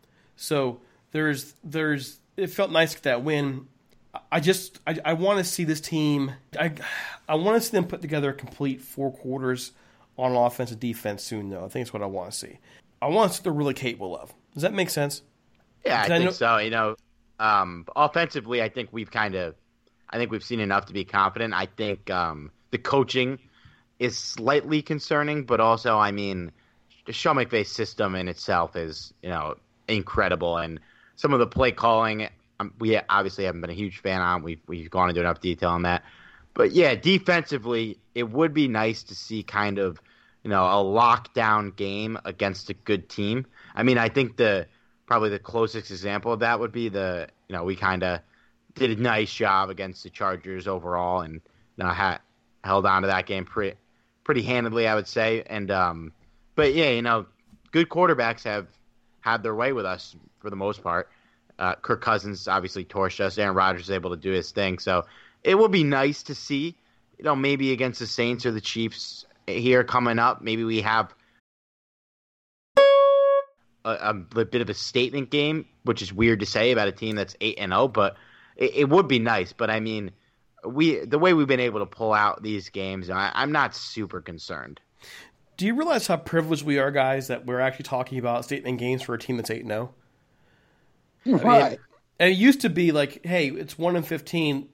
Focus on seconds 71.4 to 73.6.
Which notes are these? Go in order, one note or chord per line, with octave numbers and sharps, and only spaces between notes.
C#5